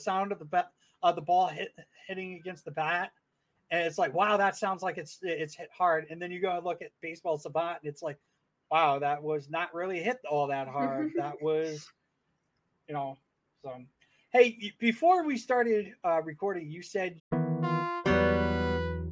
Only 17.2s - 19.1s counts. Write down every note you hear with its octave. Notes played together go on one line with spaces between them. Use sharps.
D#3 E3 B3
F4
E2 F#3 G3 B3 B4 C#5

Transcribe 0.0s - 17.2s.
sound of the bat uh the ball hit hitting against the bat? And it's like, wow, that sounds like it's it's hit hard. And then you go and look at baseball savant, and it's like, wow, that was not really hit all that hard. that was, you know, so hey, before we started uh, recording, you said